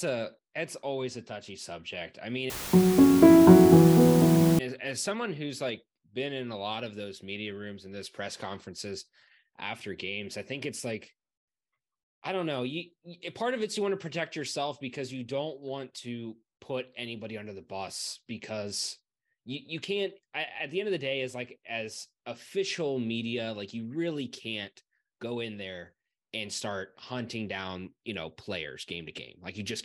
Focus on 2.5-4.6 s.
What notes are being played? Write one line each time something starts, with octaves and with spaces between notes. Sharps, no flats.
F#3
C#4
E4
F#3
E3
B3
E4